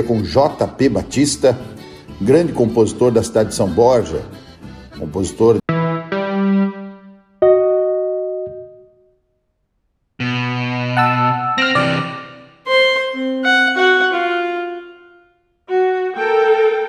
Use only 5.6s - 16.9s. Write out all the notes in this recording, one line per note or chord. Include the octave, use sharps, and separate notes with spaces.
E3
G3
F#4 D#5
B2
F#5 A5 E6
C4 F6 A#6
C3 E3 D5
C5 C6
C4
F#5
F#4 F#5
F4
F#4
A4 A#4 G5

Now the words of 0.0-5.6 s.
com JP Batista, grande compositor da cidade de São Borja, compositor